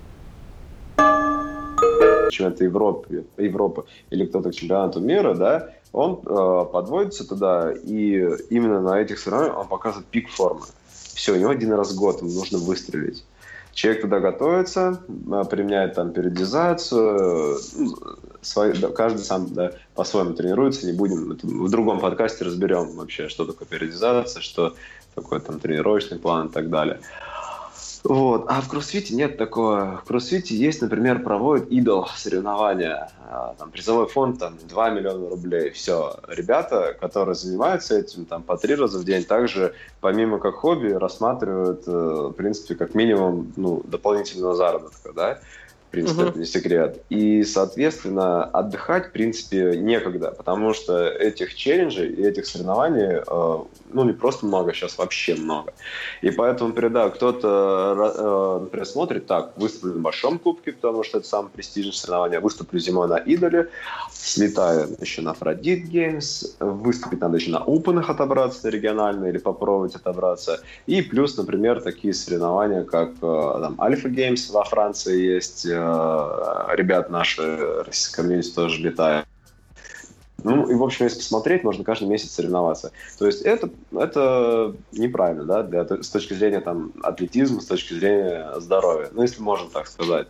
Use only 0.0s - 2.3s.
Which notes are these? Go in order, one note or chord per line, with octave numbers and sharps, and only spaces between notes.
D4 D#5 D6
A#4 D#6
E4 A4 B4 D#5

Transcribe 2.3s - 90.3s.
чемпионату Европы, Европы или кто-то к чемпионату мира, да, он э, подводится туда, и именно на этих соревнованиях он показывает пик формы. Все, у него один раз в год ему нужно выстрелить. Человек туда готовится, а, применяет там периодизацию, ну, свой, каждый сам да, по-своему тренируется, не будем, в другом подкасте разберем вообще, что такое периодизация, что такое там тренировочный план и так далее. Вот. А в кроссфите нет такого. В кроссфите есть, например, проводит идол соревнования. А, там, призовой фонд там, 2 миллиона рублей. Все. Ребята, которые занимаются этим там, по три раза в день, также помимо как хобби рассматривают, э, в принципе, как минимум ну, дополнительного заработка. Да? Принципе, uh-huh. это не секрет. И, соответственно, отдыхать, в принципе, некогда, потому что этих челленджей и этих соревнований, э, ну, не просто много, сейчас вообще много. И поэтому, да, кто-то, э, например, смотрит, так, выступлю на Большом Кубке, потому что это самое престижное соревнование, выступлю зимой на Идоле, слетаю еще на Aphrodite Games, выступить надо еще на Open ах отобраться регионально или попробовать отобраться. И плюс, например, такие соревнования, как э, там Alpha Games во Франции есть, Э, ребят наши российской комьюнити тоже летают. Ну, и, в общем, если посмотреть, можно каждый месяц соревноваться. То есть это, это неправильно, да, для, с точки зрения там, атлетизма, с точки зрения здоровья. Ну, если можно так сказать,